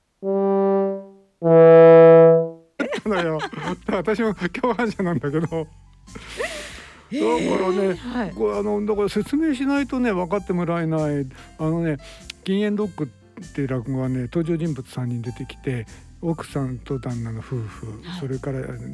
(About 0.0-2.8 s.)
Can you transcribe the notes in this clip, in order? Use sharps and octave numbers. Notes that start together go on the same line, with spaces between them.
G3
E3